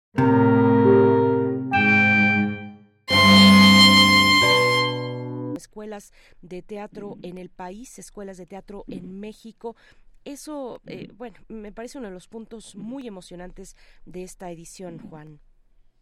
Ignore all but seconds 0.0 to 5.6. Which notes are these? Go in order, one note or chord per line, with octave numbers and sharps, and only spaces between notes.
A2 C3 A#4
G4
G#2 G5 E7
D2 G2 C4 C6
B2 D4